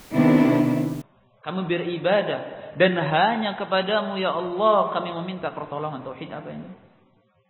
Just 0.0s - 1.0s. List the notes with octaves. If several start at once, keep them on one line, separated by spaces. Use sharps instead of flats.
C3 D#3 B3 D4 E4